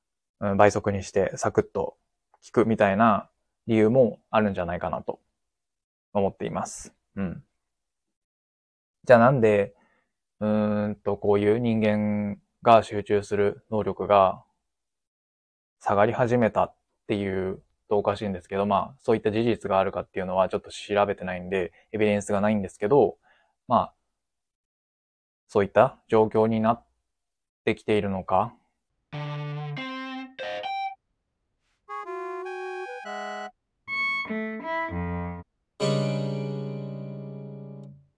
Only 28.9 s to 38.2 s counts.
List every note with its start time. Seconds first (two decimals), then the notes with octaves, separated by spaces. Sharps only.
29.14 D3
29.78 C4
30.40 C5 D#5
30.65 G5
31.89 G#4 C#6
32.06 F4 F#4
32.45 G5 G#5
32.87 B4
33.05 G#3 E5 F#5 F#6
33.91 C#6
34.28 A3
34.64 E4
34.94 F2
35.80 C#3 G3 G#3 D4 D#4 B4